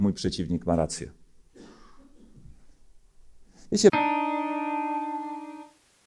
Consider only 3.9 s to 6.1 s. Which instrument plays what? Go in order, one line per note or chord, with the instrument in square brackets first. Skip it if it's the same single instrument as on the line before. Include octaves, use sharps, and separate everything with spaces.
[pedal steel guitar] D4 D#4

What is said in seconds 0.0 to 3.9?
mój przeciwnik ma rację. Wiecie,